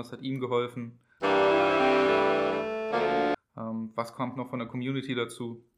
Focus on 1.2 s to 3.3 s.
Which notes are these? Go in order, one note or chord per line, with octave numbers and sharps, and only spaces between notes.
G2 E3 G3 A#3 D4
E4
F4
C4 E4
A3 C4
A3
A3
D2 D3 F3 A#3
A3
A#3